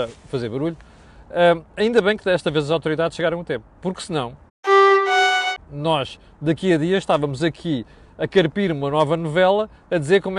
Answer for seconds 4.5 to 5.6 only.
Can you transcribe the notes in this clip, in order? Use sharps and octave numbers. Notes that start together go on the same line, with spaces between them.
G4
F#5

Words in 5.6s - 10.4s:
nós, daqui a dias, estávamos aqui a carpir uma nova novela a dizer como